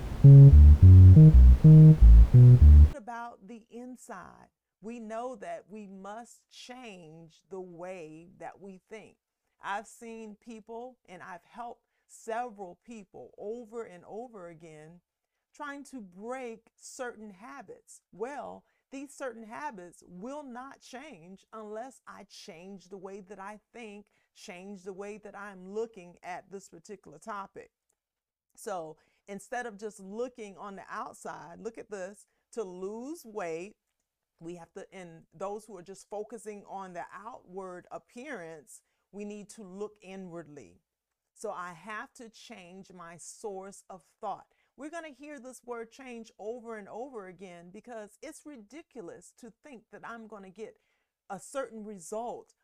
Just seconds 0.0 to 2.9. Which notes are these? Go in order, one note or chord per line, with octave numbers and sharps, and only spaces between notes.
C#3
D2
F#2
D#3
B1
D#3
A1
B2
D2